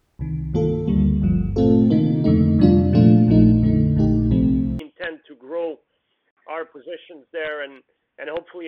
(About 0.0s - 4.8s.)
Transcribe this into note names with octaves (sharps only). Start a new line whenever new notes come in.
C2 C3 D#3
G2 D#3 A#3 F4 A4
D2 D3 G3 A#3
G1 G2 F3
A#2 A3 C4 F4 A4
C3 D#3 A#3 D#4
F2 D3 A3 D#4
F2 C3 G3 D4 F4
A#2 F3 A3 D4 F4
A#1 A#2 F3 A3 D#4
F2 D3 A3 D#4
A#1 A#2 A3 D#4 G4
C2 C3 F3 A3 C4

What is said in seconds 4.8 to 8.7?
intend to grow our positions there and hopefully